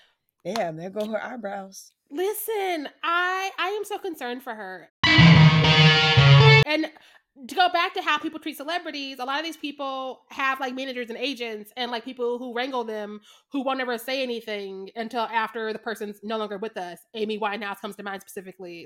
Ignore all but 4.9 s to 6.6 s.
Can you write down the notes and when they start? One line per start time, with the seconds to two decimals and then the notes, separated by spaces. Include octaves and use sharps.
5.04 D#4 B5
5.19 D3 E3
5.36 D#3
5.64 A#4 G5
6.17 C#3
6.40 A4